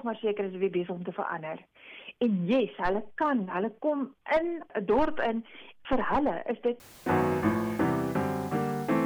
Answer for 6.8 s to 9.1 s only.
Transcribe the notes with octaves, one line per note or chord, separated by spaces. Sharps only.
G#1 F#2 D#3 F#3 B3
A1 A2 F3
E2 C3 E3 G3 B3
F#2 D3 G3 C4
D3 G3 A#3
E3 A3 C4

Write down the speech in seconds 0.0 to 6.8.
maar seker is dit weer besig om te verander. En yes, hulle kan, hulle kom in 'n dorp in vir hulle is dit